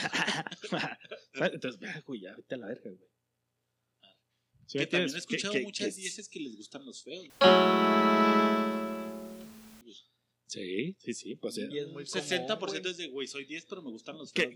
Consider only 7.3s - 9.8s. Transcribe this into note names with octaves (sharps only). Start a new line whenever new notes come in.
F#3 G#3 A3 C#4 E4